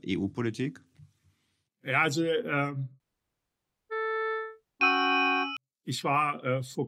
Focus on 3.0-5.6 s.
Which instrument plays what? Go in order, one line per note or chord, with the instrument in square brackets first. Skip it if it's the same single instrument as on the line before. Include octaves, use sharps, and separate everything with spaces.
[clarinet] A4
[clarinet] C#4 [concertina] F#4 G5 [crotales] E6 D#7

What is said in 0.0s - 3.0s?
EU-Politik? Ja, also äh,